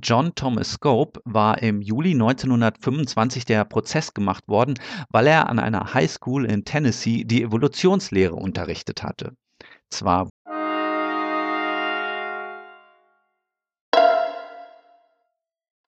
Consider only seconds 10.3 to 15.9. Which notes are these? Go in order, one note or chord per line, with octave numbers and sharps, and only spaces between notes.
G#3 D#4 F#4 F5
E5 F5